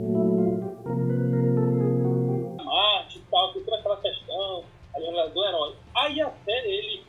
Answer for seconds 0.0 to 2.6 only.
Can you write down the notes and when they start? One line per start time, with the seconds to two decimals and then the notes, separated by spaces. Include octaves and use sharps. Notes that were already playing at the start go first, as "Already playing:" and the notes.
Already playing: A#2 F#3 A3
0.15 E4
0.38 F4
0.62 G4
0.86 C3 F3 A#3 A#4
1.10 B4
1.33 A#4
1.57 A4
1.81 G#4
2.05 F#4
2.28 G4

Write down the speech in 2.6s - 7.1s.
Marte e tal, tem toda aquela questão, a jornada do herói. Aí até ele